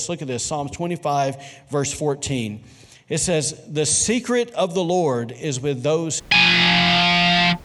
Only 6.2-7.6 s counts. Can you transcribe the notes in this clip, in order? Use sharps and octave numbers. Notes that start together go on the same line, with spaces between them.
F3 G#5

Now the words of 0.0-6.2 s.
us. Look at this Psalms 25, verse 14. It says, The secret of the Lord is with those